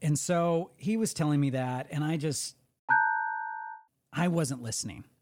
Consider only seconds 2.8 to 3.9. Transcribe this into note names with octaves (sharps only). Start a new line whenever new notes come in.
A5 A#5 F#6 G6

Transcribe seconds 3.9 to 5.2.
I wasn't listening.